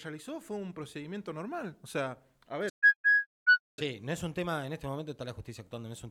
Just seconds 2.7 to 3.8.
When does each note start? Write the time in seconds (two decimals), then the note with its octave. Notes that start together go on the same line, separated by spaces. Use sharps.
2.83 G#6
3.05 G#6
3.47 F#6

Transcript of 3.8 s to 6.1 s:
Sí, no es un tema, en este momento está la justicia actuando, no es un